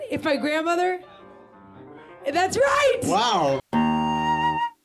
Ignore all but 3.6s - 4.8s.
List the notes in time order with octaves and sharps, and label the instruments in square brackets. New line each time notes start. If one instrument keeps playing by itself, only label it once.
[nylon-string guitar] D#2 [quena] A#5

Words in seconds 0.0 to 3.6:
If my grandmother. That's right. Wow.